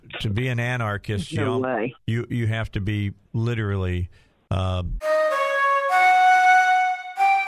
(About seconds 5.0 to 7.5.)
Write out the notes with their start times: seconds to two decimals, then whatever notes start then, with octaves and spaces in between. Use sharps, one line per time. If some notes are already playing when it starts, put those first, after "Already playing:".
5.01 D#5
5.30 C#5
5.90 F#5
7.17 G5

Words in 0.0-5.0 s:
to be an anarchist, no you, know, you you have to be literally, uh,